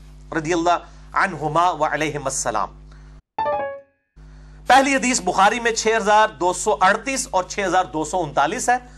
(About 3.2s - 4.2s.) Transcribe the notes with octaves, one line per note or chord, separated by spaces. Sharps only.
A5
D5
G#5
C#5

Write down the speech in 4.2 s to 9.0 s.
پہلی حدیث بخاری میں 6238 اور 6239 ہے۔